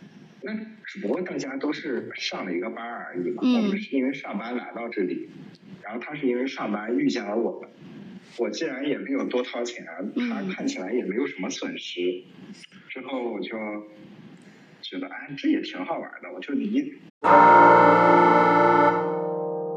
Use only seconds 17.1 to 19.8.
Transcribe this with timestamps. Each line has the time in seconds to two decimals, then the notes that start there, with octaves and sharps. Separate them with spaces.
17.24 A#2 D#3 F3 G3 D4 A4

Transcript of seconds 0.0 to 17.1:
那只不过大家都是上了一个班而已嘛，嗯。我们是因为上班来到这里，然后他是因为上班遇见了我们，我既然也没有多掏钱，他嗯。看起来也没有什么损失，之后我就觉得哎这也挺好玩的，我就离